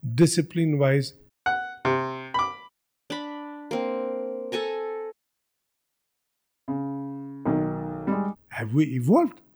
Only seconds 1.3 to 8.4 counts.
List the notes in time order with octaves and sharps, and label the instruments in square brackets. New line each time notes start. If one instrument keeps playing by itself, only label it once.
[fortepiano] F#5
C3
B5 D6
[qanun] D4 B5
A#3 C4
A4 F#5 G#5 A#5
[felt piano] C#3
B1 D#3
G3 G#3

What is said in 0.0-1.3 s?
discipline wise